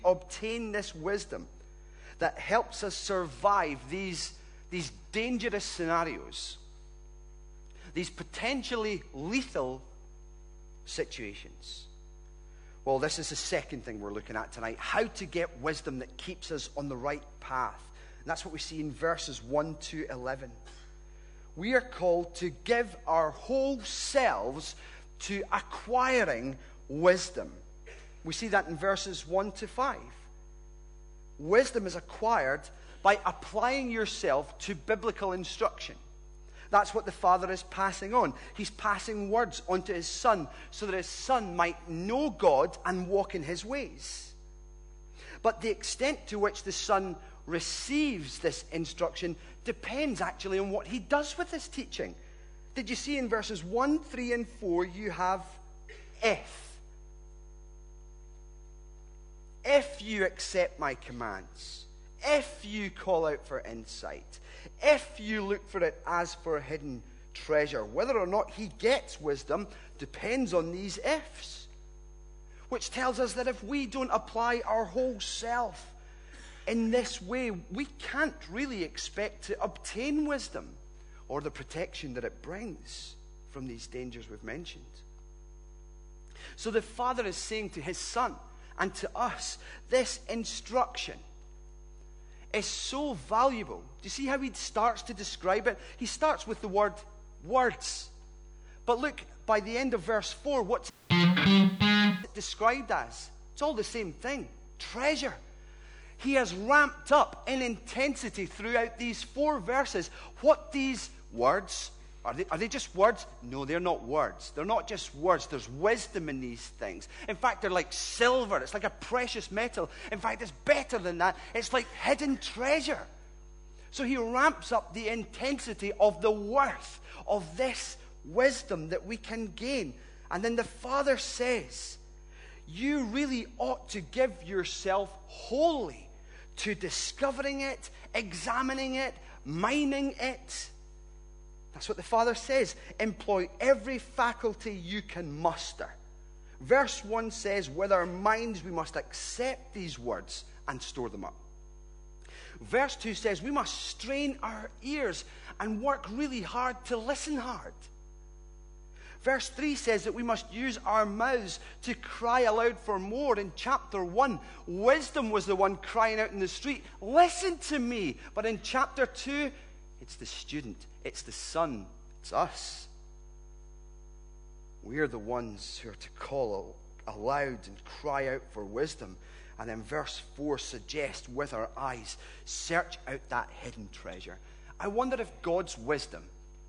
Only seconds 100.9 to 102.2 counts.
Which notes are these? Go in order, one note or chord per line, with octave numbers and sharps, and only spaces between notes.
F3
G3
G#3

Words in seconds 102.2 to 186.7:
it described as? It's all the same thing treasure. He has ramped up in intensity throughout these four verses what these words are they, are they just words? No, they're not words. They're not just words. There's wisdom in these things. In fact, they're like silver. It's like a precious metal. In fact, it's better than that. It's like hidden treasure. So he ramps up the intensity of the worth of this wisdom that we can gain. And then the Father says, You really ought to give yourself wholly to discovering it, examining it, mining it, That's what the Father says. Employ every faculty you can muster. Verse 1 says, With our minds we must accept these words and store them up. Verse 2 says, We must strain our ears and work really hard to listen hard. Verse 3 says that we must use our mouths to cry aloud for more. In chapter 1, wisdom was the one crying out in the street, Listen to me. But in chapter 2, it's the student, it's the son, it's us. We're the ones who are to call aloud and cry out for wisdom. And then verse 4 suggests with our eyes, search out that hidden treasure. I wonder if God's wisdom